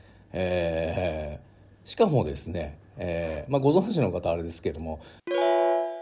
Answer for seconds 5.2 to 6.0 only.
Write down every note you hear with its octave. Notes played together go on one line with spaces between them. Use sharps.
F4 B4 C#5 E5 G#5